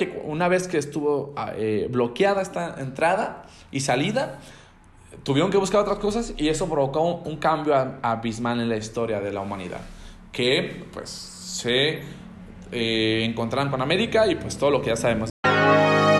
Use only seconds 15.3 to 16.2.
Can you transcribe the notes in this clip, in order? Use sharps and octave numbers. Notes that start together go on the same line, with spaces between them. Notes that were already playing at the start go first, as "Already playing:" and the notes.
G#2 D#3 G#3 C#4 F#4 D#5